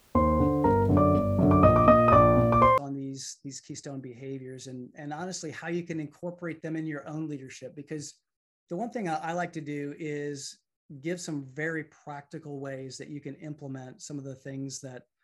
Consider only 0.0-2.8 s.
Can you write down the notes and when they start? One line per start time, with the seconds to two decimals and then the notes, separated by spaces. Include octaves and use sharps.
0.15 D#2 C5 C6
0.40 D3
0.64 G1 A#4 A#5
0.89 F#2 D3
0.97 D5 D6
1.14 G1
1.38 F#2 D3
1.51 D6
1.63 A#1 D#5 D#6
1.76 D6
1.87 A#2 D#5 D#6
2.08 D#6
2.12 A#1 D5 D6
2.37 A#2
2.52 D6
2.61 C5 C6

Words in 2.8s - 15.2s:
on these, these keystone behaviors and, and honestly how you can incorporate them in your own leadership. Because the one thing I, I like to do is give some very practical ways that you can implement some of the things that